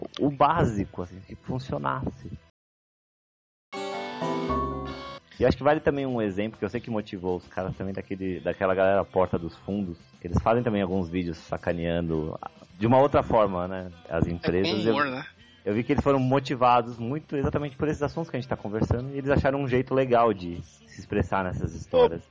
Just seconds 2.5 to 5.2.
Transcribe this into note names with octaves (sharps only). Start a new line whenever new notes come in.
G3 C#4 D4 C#5 G5
B3 A4 F5 G5
C3 E3 G4 E5 B5
C#2 D#5 A#5 C#6
C5 F#5
F4 C#5